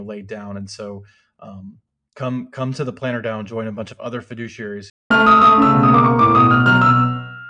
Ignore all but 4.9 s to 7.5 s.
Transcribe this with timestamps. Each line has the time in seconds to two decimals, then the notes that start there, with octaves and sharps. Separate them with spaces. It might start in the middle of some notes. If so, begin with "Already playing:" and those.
5.10 A3 F6
5.26 A3 D#6
5.37 E6
5.42 A3 D#6
5.58 C#3 E6
5.73 B2
5.83 D#6
5.88 A#3
5.94 D6
6.03 A#3 C#6
6.19 A2 D6
6.35 B2 D#6
6.50 B2 F6
6.66 F#3 F6
6.81 B2 E6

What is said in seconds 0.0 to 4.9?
know laid down, and so. Um, come come to the Planner DAO join a bunch of other fiduciaries